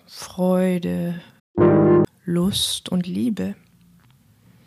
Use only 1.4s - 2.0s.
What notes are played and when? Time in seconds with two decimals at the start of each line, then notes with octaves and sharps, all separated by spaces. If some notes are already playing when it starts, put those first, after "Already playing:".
1.58 G#2 D#3 G3 F4
1.71 E4
1.84 F4